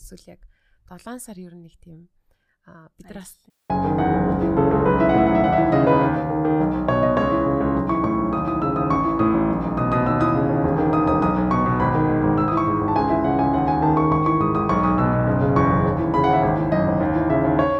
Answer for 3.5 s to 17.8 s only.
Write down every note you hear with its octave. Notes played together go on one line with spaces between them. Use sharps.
F#1 G#5
D#3
E2 F#5
F#1
C#2
E3
C#3 A4
C#2 A4
B1 B4
E3 E5
F#5
A2 E5
B1 F#5
E5
D#2 F#5
E5
E3
C#3 D#5
D#2 B4
D#2
D#2
D#3
D#3
B1
B1
B2 C#5
B2 D#5
C#2 C#5
E3
C#3
C#2
B1
E3 C#6
A2 C#6
B1
D#2 D#6
E3 D#6
C#3 E6
D#2 D#6
A1 C#6
E3
A2 D#6
A1
B1
B1
B2 D#6
B2 D#6
D#2 E6
E3 D#6
C#3
D#2
E1
D#3
D#2 D#6
E1 D#6
B1 D#6
B1
B2 C#6
B2
G#1 B5
D#3
G#2
G#1
G#1 E6
D#6
E3
C#6
G#2
G#1
A5
C#2 G#5
E3 E5
C#3 F#5
C#2 G#5
D#2 F#5
D#2 G#5
D#3 A5
D#3 C#6
G#1 C#6
E3 C#6
G#2 D#6
G#1 D#6
B1 C#6
B1 D#6
B2 E6
B2
F#1
C#3
E2 C#6
F#1
D#2
E3
C#3 B5
F#5
D#2
E5
G#1
E3
F#2 D#5
G#1
D#2
E3
C#3 E5
D#2
C#5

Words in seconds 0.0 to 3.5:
Эсвэл яг 7 сар ер нь нэг тийм а бид нар